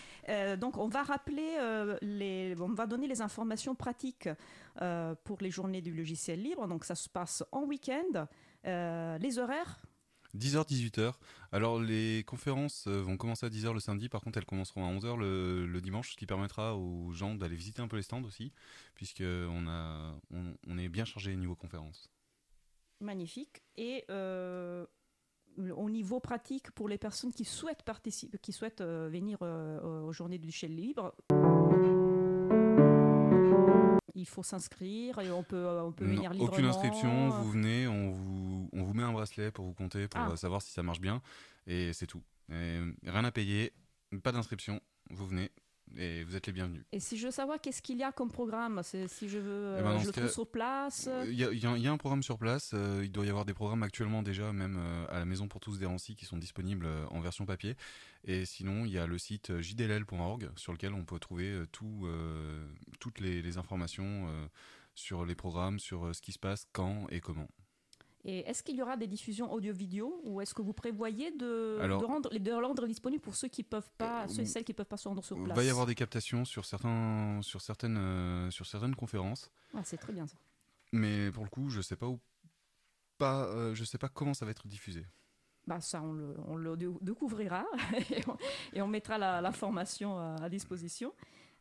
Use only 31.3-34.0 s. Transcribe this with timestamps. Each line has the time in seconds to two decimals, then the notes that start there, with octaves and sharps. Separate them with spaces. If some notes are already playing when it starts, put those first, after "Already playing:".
Already playing: D3 F#3
31.43 E3
31.71 F#3
32.50 A3
32.77 D3
33.31 F#3
33.51 G3
33.68 G3
33.72 A3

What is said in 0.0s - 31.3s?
Euh, donc on va rappeler, euh, les, on va donner les informations pratiques pour les journées du logiciel libre. Donc ça se passe en week-end. les horaires? 10h, 18h. Alors les conférences vont commencer à 10h le samedi, par contre elles commenceront à 11h le, dimanche, ce qui permettra aux gens d'aller visiter un peu les stands aussi, puisqu'on a, on, est bien chargé niveau conférences. Magnifique. Et au niveau pratique, pour les personnes qui souhaitent participer, qui souhaitent euh, venir euh, aux journées du Shell libre,